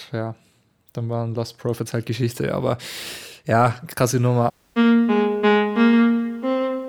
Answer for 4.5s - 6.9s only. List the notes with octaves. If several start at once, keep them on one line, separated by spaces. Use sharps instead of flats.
A#3
G#3
G#3
A#3
C4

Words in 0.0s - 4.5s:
ja, dann waren Lost Prophets halt Geschichte, aber ja, krasse Nummer.